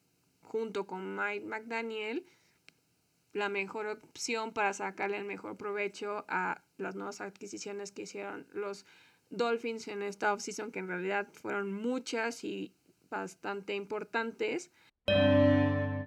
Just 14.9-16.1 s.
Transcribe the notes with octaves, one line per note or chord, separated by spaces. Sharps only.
G2 D3 C4 D5 A6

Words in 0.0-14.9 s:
junto con Mike McDaniel la mejor opción para sacarle el mejor provecho a las nuevas adquisiciones que hicieron los Dolphins en esta offseason, que en realidad fueron muchas y bastante importantes,